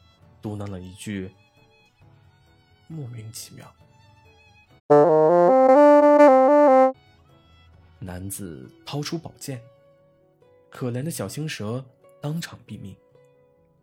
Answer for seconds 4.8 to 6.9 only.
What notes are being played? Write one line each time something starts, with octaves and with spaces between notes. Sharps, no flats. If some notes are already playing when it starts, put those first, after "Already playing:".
D3
F3
D#3
F3
C4
C4
D4
D4
D4
C4
D4
C4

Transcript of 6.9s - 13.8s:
男子掏出宝剑，可怜的小青蛇当场毙命。